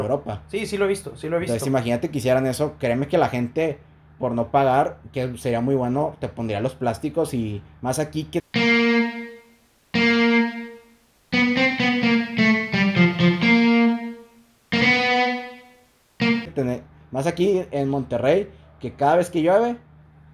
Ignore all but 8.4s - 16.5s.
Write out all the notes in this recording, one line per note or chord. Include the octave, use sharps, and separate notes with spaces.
A#3
A#3
B3
C4
B3
A#3
A3
G3
F3
F3
A#3
A#3
B3
A#3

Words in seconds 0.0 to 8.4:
en Europa. Sí, sí lo he visto, sí lo he visto. Entonces imagínate que hicieran eso, créeme que la gente por no pagar, que sería muy bueno, te pondría los plásticos y más aquí que